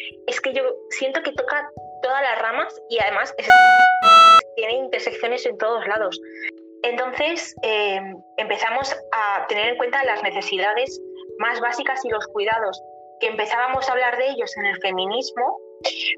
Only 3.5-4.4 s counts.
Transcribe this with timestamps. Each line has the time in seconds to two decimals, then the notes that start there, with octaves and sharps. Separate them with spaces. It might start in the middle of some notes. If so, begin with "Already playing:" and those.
Already playing: F#5
4.04 E5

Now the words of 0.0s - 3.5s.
es que yo siento que toca todas las ramas y además